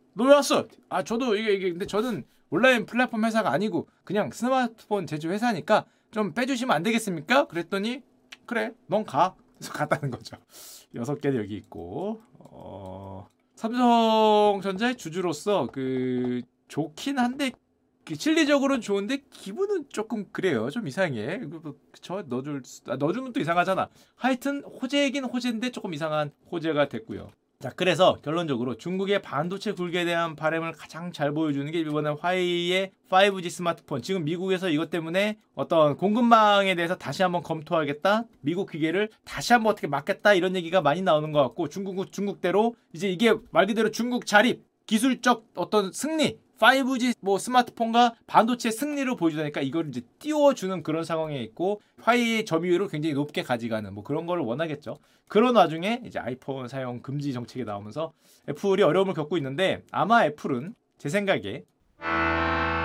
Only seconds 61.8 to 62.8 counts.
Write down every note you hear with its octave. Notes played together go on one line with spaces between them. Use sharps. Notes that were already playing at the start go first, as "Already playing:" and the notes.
E2 E3 A3 D4
C4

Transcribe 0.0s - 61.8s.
너 왜 왔어? 아 저도 이게 이게 근데 저는 온라인 플랫폼 회사가 아니고 그냥 스마트폰 제조 회사니까 좀 빼주시면 안 되겠습니까? 그랬더니 그래 넌 가. 그래서 갔다는 거죠. 여섯 개는 여기 있고 어, 삼성전자의 주주로서 그 좋긴 한데 실리적으로는 좋은데 기분은 조금 그래요. 좀 이상해. 저 넣어줄 아, 넣어주면 또 이상하잖아. 하여튼 호재이긴 호재인데 조금 이상한 호재가 됐고요. 자, 그래서 결론적으로 중국의 반도체 굴기에 대한 바램을 가장 잘 보여주는 게 이번에 화웨이의 5G 스마트폰. 지금 미국에서 이것 때문에 어떤 공급망에 대해서 다시 한번 검토하겠다. 미국 기계를 다시 한번 어떻게 막겠다. 이런 얘기가 많이 나오는 것 같고 중국 중국대로 이제 이게 말 그대로 중국 자립 기술적 어떤 승리 5G 뭐 스마트폰과 반도체 승리를 보여주니까 이걸 이제 띄워주는 그런 상황에 있고 화웨이의 점유율을 굉장히 높게 가져가는 뭐 그런 걸 원하겠죠. 그런 와중에 이제 아이폰 사용 금지 정책이 나오면서 애플이 어려움을 겪고 있는데 아마 애플은 제 생각에